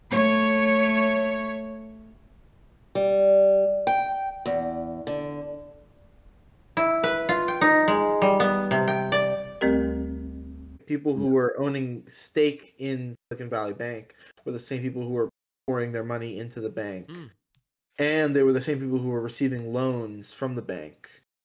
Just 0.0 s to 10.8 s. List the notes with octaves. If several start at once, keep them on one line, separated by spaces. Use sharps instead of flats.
A3 C#5
G3
G5
E2
D3
E4
B4
F4
G5
D#4
G#3
G3
B3
C3
G5
D5
D2 G3 A3 C4 G4 A#4